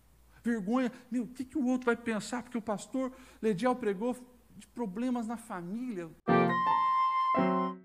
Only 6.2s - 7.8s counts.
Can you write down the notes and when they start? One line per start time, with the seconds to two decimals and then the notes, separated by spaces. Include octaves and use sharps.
6.28 F2 C3 F3 A#3 G4
6.49 C6 A#6
6.67 A5 A#5
7.35 F#3 C4 E5